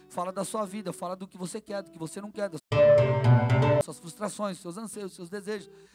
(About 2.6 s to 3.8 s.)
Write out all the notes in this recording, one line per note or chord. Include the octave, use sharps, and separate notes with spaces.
D3
C3
B2
C3
D3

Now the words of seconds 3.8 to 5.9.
suas frustrações, seus anseios, seus desejos.